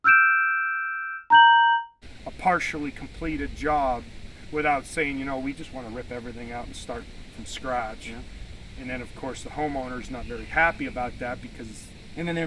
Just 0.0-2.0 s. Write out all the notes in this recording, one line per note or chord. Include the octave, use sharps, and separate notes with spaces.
E6 F6 G6 D7 E7
A#5 G6 F#7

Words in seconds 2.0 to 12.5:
a partially completed job without saying, you know, we just want to rip everything out and start from scratch. Yeah. And then, of course, the homeowner's not very happy about that because And then they're